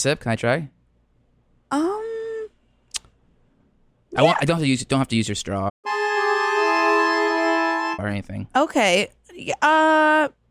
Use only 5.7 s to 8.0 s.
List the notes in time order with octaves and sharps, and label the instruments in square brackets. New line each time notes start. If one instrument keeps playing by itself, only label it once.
[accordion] G#4 [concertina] G#5 A5 C6
[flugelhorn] G4
E4
E4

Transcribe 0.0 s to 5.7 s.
sip? Can I try? Um. I want. I don't have to use. Don't have to use your straw